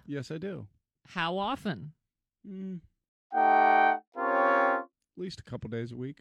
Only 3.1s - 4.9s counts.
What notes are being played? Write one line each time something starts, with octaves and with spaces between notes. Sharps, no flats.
A3 D#4 G4 F#5 G5
C4 C#4 F4 G4 A#4 C#5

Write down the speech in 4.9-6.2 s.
least a couple days a week.